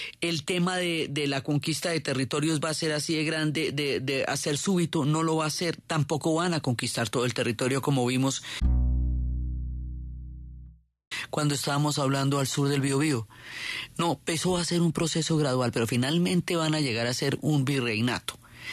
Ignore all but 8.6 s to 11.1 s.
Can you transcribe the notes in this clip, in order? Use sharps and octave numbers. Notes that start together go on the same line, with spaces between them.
B1 D#3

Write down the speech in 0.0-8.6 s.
el tema de, de, la conquista de territorios va a ser así de grande, de, de, hacer súbito, no lo va a hacer. Tampoco van a conquistar todo el territorio como vimos